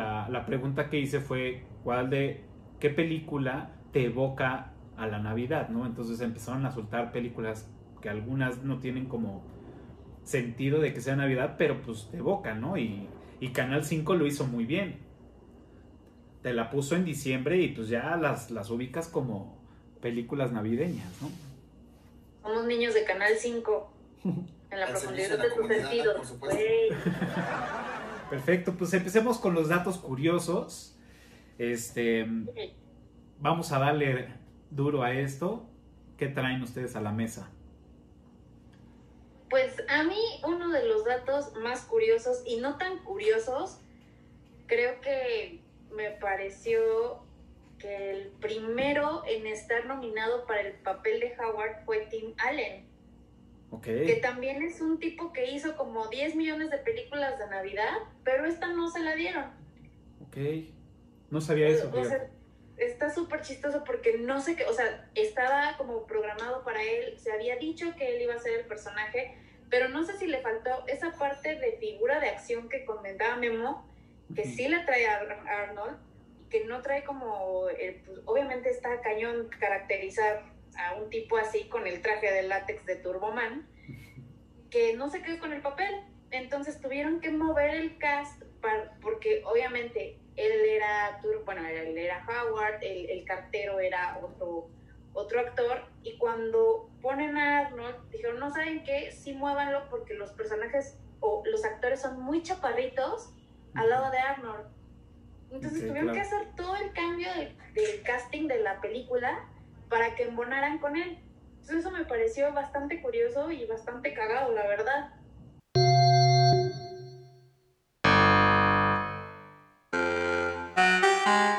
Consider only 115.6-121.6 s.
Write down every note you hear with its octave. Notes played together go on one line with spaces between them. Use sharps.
C3 F#4 F5
G1
F2
F#3
G4
G#3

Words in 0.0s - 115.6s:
la, pregunta que hice fue cuál de qué película te evoca a la Navidad, ¿no? Entonces empezaron a soltar películas que algunas no tienen como sentido de que sea Navidad, pero pues te evocan, ¿no? Y, y Canal 5 lo hizo muy bien. Te la puso en diciembre y pues ya las, las ubicas como películas navideñas, ¿no? Somos niños de Canal 5. En la profundidad de tus sentidos. Perfecto, pues empecemos con los datos curiosos. Este, vamos a darle duro a esto. ¿Qué traen ustedes a la mesa? Pues a mí uno de los datos más curiosos y no tan curiosos, creo que me pareció que el primero en estar nominado para el papel de Howard fue Tim Allen. Que también es un tipo que hizo como 10 millones de películas de Navidad, pero esta no se la dieron. Ok. No sabía eso. está súper chistoso porque no sé qué, o sea, estaba como programado para él, se había dicho que él iba a ser el personaje, pero no sé si le faltó esa parte de figura de acción que comentaba Memo, que sí le trae a Arnold, que no trae como, pues, obviamente está cañón caracterizar a un tipo así con el traje de látex de Turboman, que no se quedó con el papel. Entonces tuvieron que mover el cast para, porque obviamente él era, bueno, él era Howard, el, el cartero era otro, otro actor, y cuando ponen a Arnold, dijeron, no saben qué, sí muévanlo porque los personajes o los actores son muy chaparritos al lado de Arnold. Entonces tuvieron que hacer todo el cambio del casting de la película para que embonaran con él. Entonces eso me pareció bastante curioso y bastante cagado, la verdad.